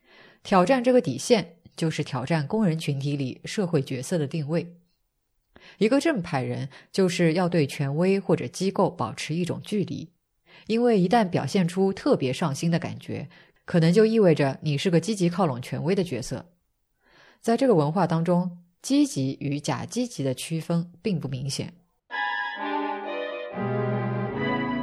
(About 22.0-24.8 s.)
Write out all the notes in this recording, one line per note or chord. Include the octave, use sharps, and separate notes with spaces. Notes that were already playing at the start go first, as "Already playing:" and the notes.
G#5 A#5 B5 G#6 A6
G#3 D4 G4
F4 B4 D5 D#5
B2 G3 G#3 F4 G4
A1 C#3 B3 E4 B5